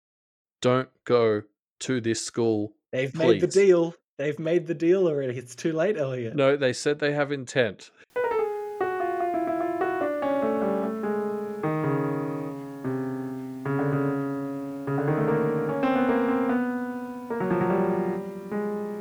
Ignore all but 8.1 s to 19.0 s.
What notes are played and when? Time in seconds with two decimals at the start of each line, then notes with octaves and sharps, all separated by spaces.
8.16 B4
8.24 A#4
8.31 A4
8.39 G#4
8.81 F#4
9.00 F4
9.20 F4
9.34 E4
9.47 E4
9.60 F4
9.81 F#4
10.01 D4
10.22 C#4
10.42 A3
10.62 G3
10.83 A3
11.03 G#3
11.63 D#3
11.84 C#3
12.84 C3
13.65 C#3
13.79 D3
13.92 C#3
14.87 C#3
14.98 D3
15.08 D#3
15.17 A3
15.28 A#3
15.69 C#4
15.83 C4
15.95 B3
16.09 A#3
16.28 C4
16.49 B3
17.30 A#3
17.40 F#3
17.50 F3
17.61 F#3
17.70 G3
18.51 G#3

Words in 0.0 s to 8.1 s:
Don't go to this school. They've made the deal. They've made the deal already. It's too late, Elliot. No, they said they have intent.